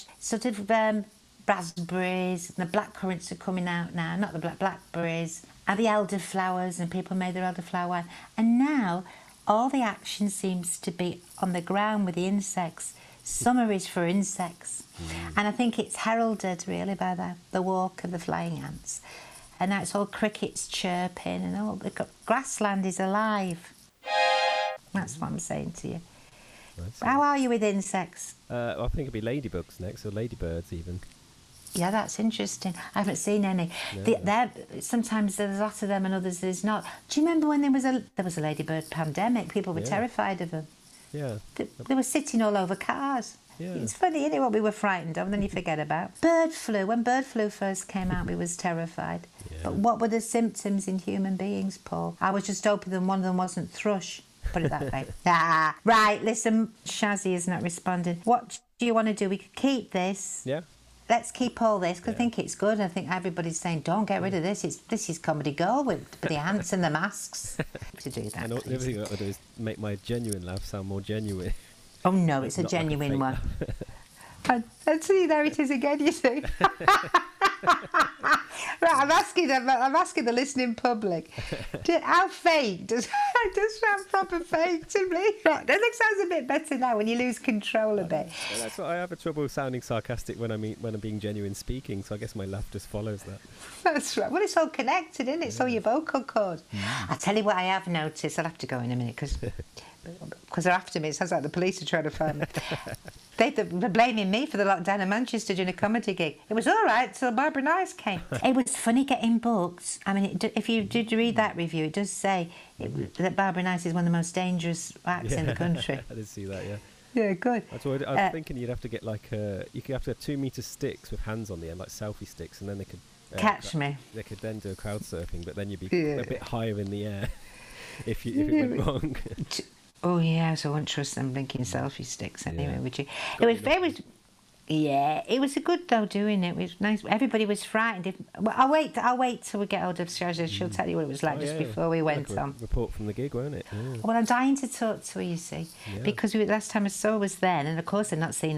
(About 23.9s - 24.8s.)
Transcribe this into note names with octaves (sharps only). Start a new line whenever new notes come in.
C5 D#5 F5 G5 G#5